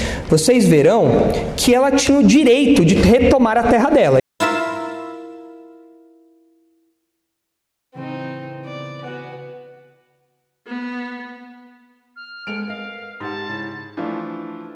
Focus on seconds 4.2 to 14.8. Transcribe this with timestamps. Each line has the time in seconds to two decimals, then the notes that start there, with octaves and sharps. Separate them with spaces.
4.40 E4 F4 A#4 E5
7.94 A1 C#3 E3 C4 D#4
8.65 B3 D5
9.02 B3 F#4 G#5 F#6
10.67 B3
12.16 F6
12.47 G#3 B3 A4 D7 F7
12.68 A#4 D#5 F5
13.20 G#2 G4 F#5 A5
13.49 C#3 E4
13.97 E3 F3 A3 D4 F4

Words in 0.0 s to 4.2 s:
vocês verão que ela tinha o direito de retomar a terra dela.